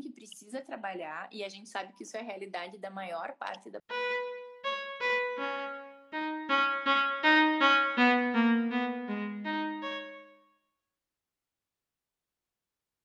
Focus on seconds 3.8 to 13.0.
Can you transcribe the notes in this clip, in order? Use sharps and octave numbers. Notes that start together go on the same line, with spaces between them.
B4
C#5
B4
C#4
D#4
C#4
C#4
D#4
C#4
B3
A#3
B3
G#3
D#4
C#5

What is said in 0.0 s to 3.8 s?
que precisa trabalhar, e a gente sabe que isso é a realidade da maior parte da